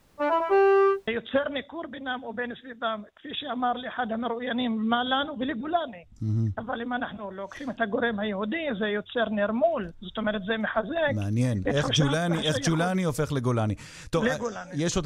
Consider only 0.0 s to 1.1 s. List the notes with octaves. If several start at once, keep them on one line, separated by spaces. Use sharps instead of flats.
D4
E4
E4
G4